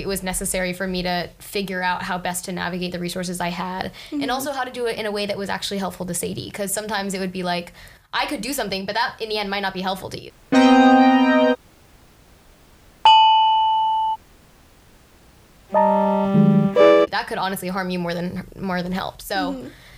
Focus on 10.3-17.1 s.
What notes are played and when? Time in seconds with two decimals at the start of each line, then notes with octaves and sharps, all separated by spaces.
10.52 B3 C4 D#5 G5 A#5
13.05 A5 F#7
15.74 G3 D#5 A5 A#5
16.34 D#3 F#3 G#3
16.76 E4 G#4 B4 D5